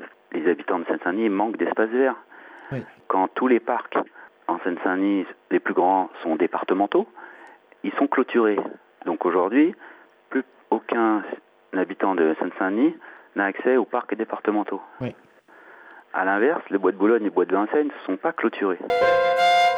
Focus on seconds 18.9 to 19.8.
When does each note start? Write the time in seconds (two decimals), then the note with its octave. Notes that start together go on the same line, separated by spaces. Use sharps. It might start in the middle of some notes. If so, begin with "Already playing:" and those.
Already playing: B4 F5
19.01 C5
19.36 F5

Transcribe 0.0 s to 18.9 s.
les habitants de Seine-Saint-Denis manquent d'espace vert. Oui. Quand tous les parcs en Seine-Saint-Denis, les plus grands, sont départementaux, ils sont clôturés. Donc aujourd'hui, plus aucun habitant de Seine-Saint-Denis n'a accès aux parcs départementaux. Oui. À l'inverse, les bois de Boulogne et les bois de Vincennes ne sont pas clôturés.